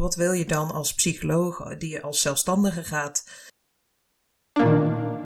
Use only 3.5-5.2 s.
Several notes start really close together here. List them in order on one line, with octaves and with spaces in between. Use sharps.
D4 A#3 A#2 D#3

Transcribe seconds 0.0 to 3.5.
Wat wil je dan als psycholoog die als zelfstandige gaat,